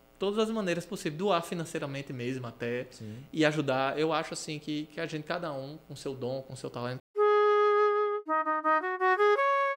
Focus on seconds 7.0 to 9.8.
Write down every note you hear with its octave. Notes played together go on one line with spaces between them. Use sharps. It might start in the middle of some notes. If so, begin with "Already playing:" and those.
G#4
D#4
D#4
D#4
F#4
F#4
G#4
C#5